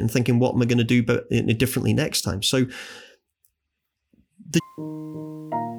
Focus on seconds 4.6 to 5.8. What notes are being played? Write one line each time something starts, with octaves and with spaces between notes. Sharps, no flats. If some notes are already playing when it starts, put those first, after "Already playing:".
Already playing: C6
D#3
D#3
A#2 F5 A#5